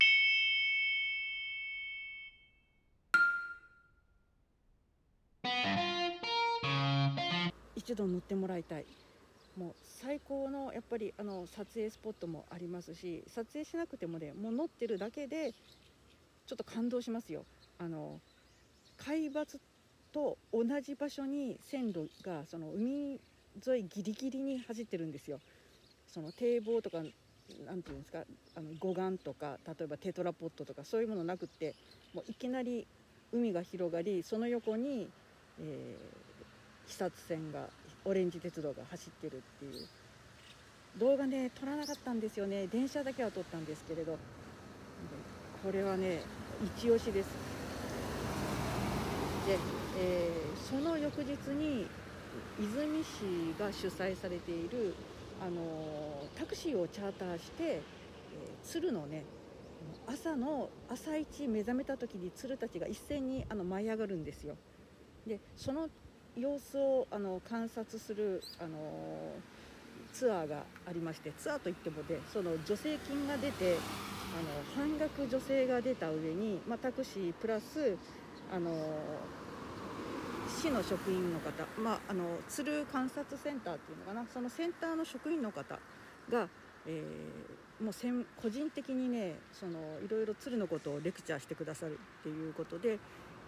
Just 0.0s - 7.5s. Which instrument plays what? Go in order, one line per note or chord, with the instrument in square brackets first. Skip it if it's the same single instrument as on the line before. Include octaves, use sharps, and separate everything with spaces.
[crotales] C#7 E7 G7
[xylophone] F6
[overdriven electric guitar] B3
G2
F4
A#4
C#3
F4
F3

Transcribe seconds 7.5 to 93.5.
一度乗ってもらいたい。もう最高のやっぱりあの撮影スポットもありますし撮影しなくてもねもう乗ってるだけでちょっと感動しますよ。あの海抜と同じ場所に線路がその海沿いギリギリに走ってるんですよ。その堤防とか何て言うんですかあの護岸とか例えばテトラポットとかそういうものなくってもういきなり海が広がりその横に、えー、視察船がオレンジ鉄道が走ってるっていう動画ね撮らなかったんですよね。電車だけは撮ったんですけれどこれはね一押しです。で、えー、その翌日に和泉市が主催されているあのタクシーをチャーターして、えー、鶴のね朝の朝一目覚めた時に鶴たちが一斉にあの舞い上がるんですよ。でその様子をあの観察するあのツアーがありましてツアーといってもでその助成金が出てあの半額助成が出た上に、まあ、タクシープラスあの市の職員の方、まあ、あの鶴観察センターっていうのかなそのセンターの職員の方が、えー、もうせん個人的にねそのいろいろ鶴のことをレクチャーしてくださるっていうことで、えー、